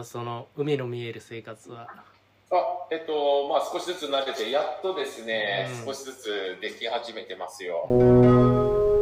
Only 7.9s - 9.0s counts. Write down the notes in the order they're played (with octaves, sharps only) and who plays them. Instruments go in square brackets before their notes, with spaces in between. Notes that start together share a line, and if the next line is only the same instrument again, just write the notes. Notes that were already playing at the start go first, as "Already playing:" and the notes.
Already playing: [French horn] B2
[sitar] F#3
G#3